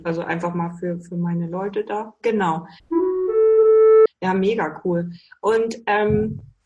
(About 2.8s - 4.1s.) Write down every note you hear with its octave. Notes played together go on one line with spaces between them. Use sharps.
E4
F#4
A4
A4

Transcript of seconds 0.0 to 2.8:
Also einfach mal für, für meine Leute da. Genau.